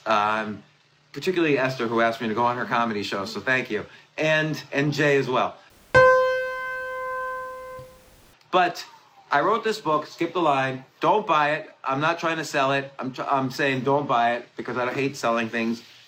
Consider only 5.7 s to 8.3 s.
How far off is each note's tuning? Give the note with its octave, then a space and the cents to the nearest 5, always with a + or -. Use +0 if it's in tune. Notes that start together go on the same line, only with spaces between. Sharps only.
C5 -30